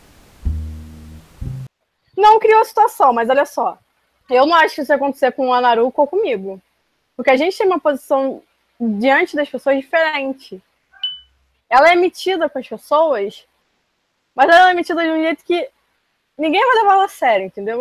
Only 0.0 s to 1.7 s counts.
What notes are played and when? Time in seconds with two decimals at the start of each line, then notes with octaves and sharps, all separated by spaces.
0.45 D#2
1.41 C3 F#3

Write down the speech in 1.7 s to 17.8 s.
Não criou a situação, mas olha só. Eu não acho que isso ia acontecer com a Naruko ou comigo. Porque a gente tem uma posição diante das pessoas diferente. Ela é emitida com as pessoas, mas ela é emitida de um jeito que ninguém vai levar ela a sério, entendeu?